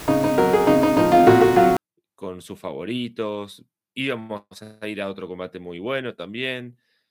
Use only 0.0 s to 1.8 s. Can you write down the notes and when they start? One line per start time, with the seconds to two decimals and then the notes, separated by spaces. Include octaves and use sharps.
0.08 C#3 D#4
0.24 D#4
0.38 F#3 A#4
0.53 G#4
0.67 C#3 D#4
0.83 D#4
0.97 F3 D#4
1.12 F4
1.27 A#2 F#4
1.41 F#4
1.56 F#3 F4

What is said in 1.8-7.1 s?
con sus favoritos, íbamos a ir a otro combate muy bueno también,